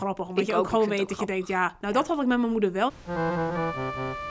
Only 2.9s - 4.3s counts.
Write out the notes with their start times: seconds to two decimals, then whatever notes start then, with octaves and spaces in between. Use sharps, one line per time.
3.07 F3
3.15 E3 C5
3.29 F3
3.36 E3
3.48 F3
3.56 E3 D5
3.75 C3
3.96 C3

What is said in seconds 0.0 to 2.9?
wel grappig. Omdat Ik je ook, ook, gewoon weet dat je denkt, ja, nou dat had ik met mijn moeder wel.